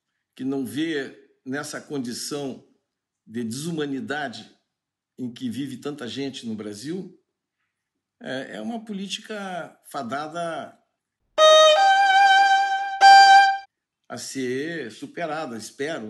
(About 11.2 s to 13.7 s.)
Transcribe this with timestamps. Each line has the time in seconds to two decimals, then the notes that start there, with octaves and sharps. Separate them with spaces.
11.39 D#5
11.79 G5
13.02 G5